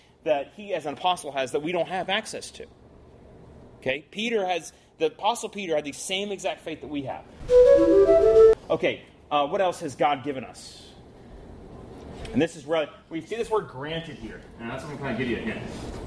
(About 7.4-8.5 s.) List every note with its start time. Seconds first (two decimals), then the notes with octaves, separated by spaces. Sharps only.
7.49 B4
7.65 C#5
7.77 E4
7.90 G4
8.07 E5
8.21 A4
8.35 A4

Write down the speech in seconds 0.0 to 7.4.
that he, as an apostle, has that we don't have access to. Okay, Peter has the apostle Peter had the same exact faith that we have.